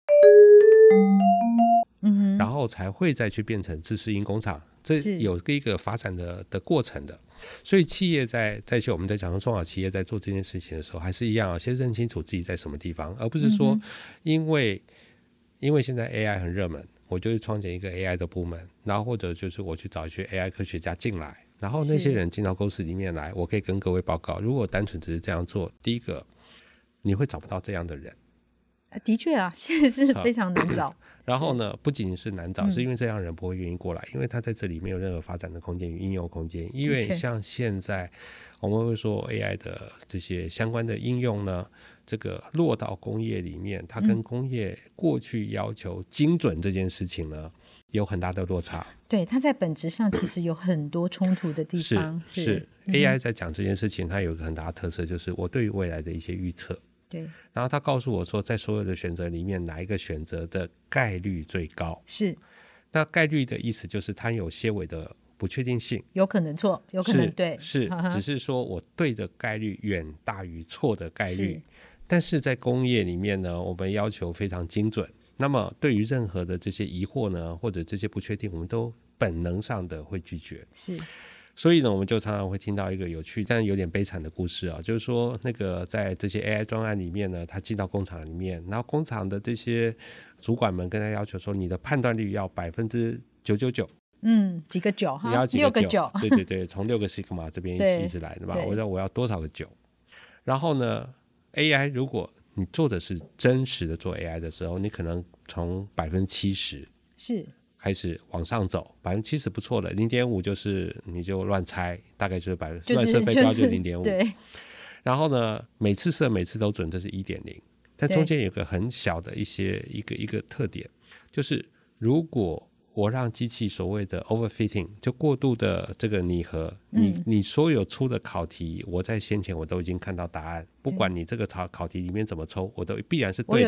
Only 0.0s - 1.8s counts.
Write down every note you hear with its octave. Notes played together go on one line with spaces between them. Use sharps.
D5
G#4
A4
A4
G3
F5
A#3
F5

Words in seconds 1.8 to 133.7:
嗯哼，然后才会再去变成自适应工厂，这有一个发展的的过程的。所以企业在在去我们在讲说中小企业在做这件事情的时候，还是一样啊，先认清楚自己在什么地方，而不是说因为 因为现在 AI 很热门，我就去创建一个 AI 的部门，然后或者就是我去找一些 AI 科学家进来，然后那些人进到公司里面来，我可以跟各位报告，如果单纯只是这样做，第一个。你会找不到这样的人。的确啊，现在是非常难找。然后呢，不仅仅是难找，嗯、是因为这样人不会愿意过来，因为他在这里没有任何发展的空间与应用空间。因为像现在 我们会说 AI 的这些相关的应用呢，这个落到工业里面，它跟工业过去要求精准这件事情呢，嗯、有很大的落差。对，它在本质上其实有很多冲突的地方。是是，是、嗯、AI 在讲这件事情，它有一个很大的特色，就是我对于未来的一些预测。对，然后他告诉我说，在所有的选择里面，哪一个选择的概率最高？是，那概率的意思就是它有些微的不确定性，有可能错，有可能对，是，呵呵只是说我对的概率远大于错的概率。是，但是在工业里面呢，我们要求非常精准。那么对于任何的这些疑惑呢，或者这些不确定，我们都本能上的会拒绝。是。所以呢，我们就常常会听到一个有趣但有点悲惨的故事啊，就是说，那个在这些 AI 专案里面呢，他进到工厂里面，然后工厂的这些 主管们跟他要求说，你的判断率要百分之九九九，嗯，几个九哈，你要几个九，对对对，从六个西格玛这边一直一直来的吧？我说我要多少个九？然后呢，AI 如果你做的是真实的做 AI 的时候，你可能从百分之七十 是。开始往上走，百分之七十不错的，零点五就是你就乱猜，大概就是百分之乱射飞镖就零点五。对。然后呢，每次射每次都准，这是一点零。但中间有个很小的一些一个一个特点，就是 如果我让机器所谓的 overfitting 就过度的这个拟合，嗯、你你所有出的考题，我在先前我都已经看到答案，不管你这个考考题里面怎么抽，我都必然是对的。